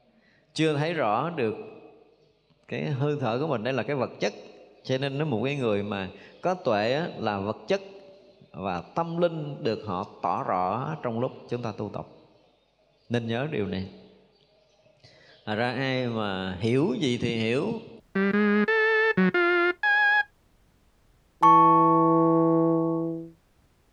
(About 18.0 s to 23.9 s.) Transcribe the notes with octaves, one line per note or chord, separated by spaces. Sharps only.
G3
G#3
A4
F#3
F4
G#5
E3 A5 C#6